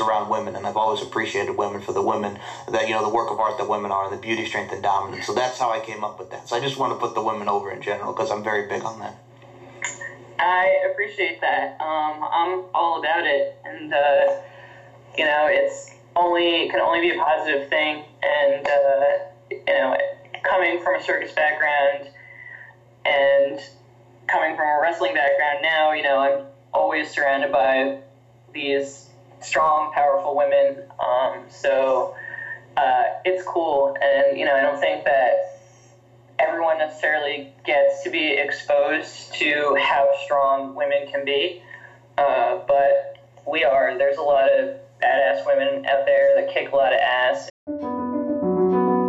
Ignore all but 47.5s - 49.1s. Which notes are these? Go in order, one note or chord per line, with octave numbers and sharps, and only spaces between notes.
D4
B3
B3
D4
D4
F#3
F#3
B3
B3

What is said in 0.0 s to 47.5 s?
around women, and I've always appreciated women for the women that you know the work of art that women are, and the beauty, strength, and dominance. So that's how I came up with that. So I just want to put the women over in general because I'm very big on that. I appreciate that. Um, I'm all about it, and uh, you know, it's only it can only be a positive thing. And uh, you know, coming from a circus background and coming from a wrestling background now, you know, I'm always surrounded by these strong, powerful women. Um, so uh, it's cool, and you know, I don't think that everyone necessarily gets to be exposed to how strong women can be, uh, but we are. There's a lot of badass women out there that kick a lot of ass,